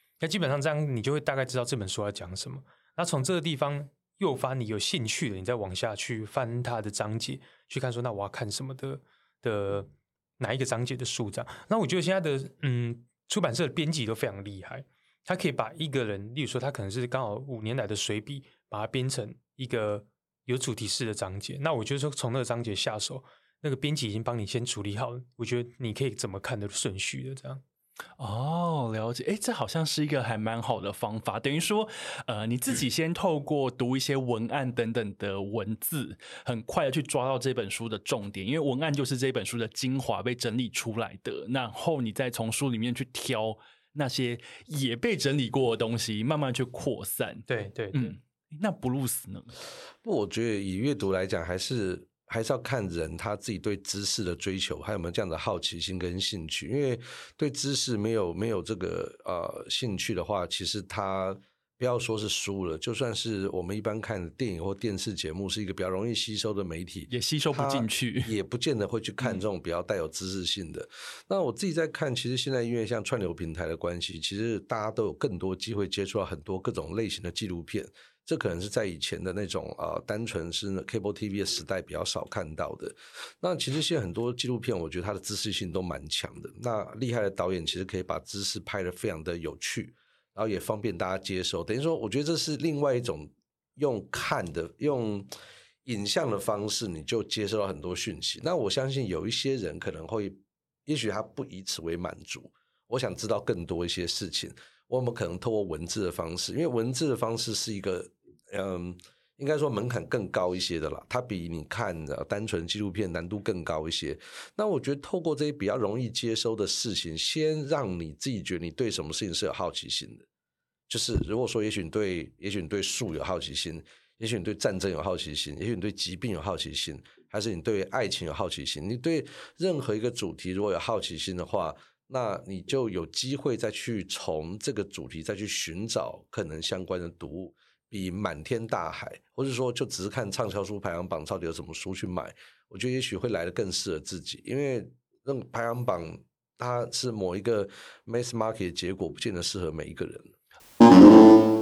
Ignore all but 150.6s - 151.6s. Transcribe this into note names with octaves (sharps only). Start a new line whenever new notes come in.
A#2
F#2
G#2
A2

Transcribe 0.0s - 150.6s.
那基本上这样你就会大概知道这本书要讲什么。那从这个地方。诱发你有兴趣的，你再往下去翻它的章节，去看说那我要看什么的的哪一个章节的书章。那我觉得现在的嗯出版社的编辑都非常厉害，他可以把一个人，例如说他可能是刚好五年来的随笔，把它编成一个有主题式的章节。那我觉得说从那个章节下手，那个编辑已经帮你先处理好，我觉得你可以怎么看的顺序的这样。哦，了解。哎，这好像是一个还蛮好的方法。等于说，呃，你自己先透过读一些文案等等的文字，很快的去抓到这本书的重点，因为文案就是这本书的精华被整理出来的。然后你再从书里面去挑那些也被整理过的东西，慢慢去扩散。对对，嗯。那布鲁斯呢？不，我觉得以阅读来讲，还是。还是要看人他自己对知识的追求，还有没有这样的好奇心跟兴趣。因为对知识没有没有这个呃兴趣的话，其实他不要说是书了，就算是我们一般看电影或电视节目，是一个比较容易吸收的媒体，也吸收不进去，也不见得会去看这种比较带有知识性的。那我自己在看，其实现在因为像串流平台的关系，其实大家都有更多机会接触到很多各种类型的纪录片。这可能是在以前的那种啊，单纯是 cable TV 的时代比较少看到的。那其实现在很多纪录片，我觉得它的知识性都蛮强的。那厉害的导演其实可以把知识拍得非常的有趣，然后也方便大家接收。等于说，我觉得这是另外一种用看的、用影像的方式，你就接收到很多讯息。那我相信有一些人可能会，也许他不以此为满足。我想知道更多一些事情，我们可能透过文字的方式，因为文字的方式是一个。嗯，应该说门槛更高一些的啦，它比你看的单纯纪录片难度更高一些。那我觉得透过这些比较容易接收的事情，先让你自己觉得你对什么事情是有好奇心的。就是如果说，也许你对，也许你对树有好奇心，也许你对战争有好奇心，也许你对疾病有好奇心，还是你对爱情有好奇心？你对任何一个主题如果有好奇心的话，那你就有机会再去从这个主题再去寻找可能相关的读物。比满天大海，或者说就只是看畅销书排行榜，到底有什么书去买？我觉得也许会来的更适合自己，因为那排行榜它是某一个 mass market 的结果，不见得适合每一个人。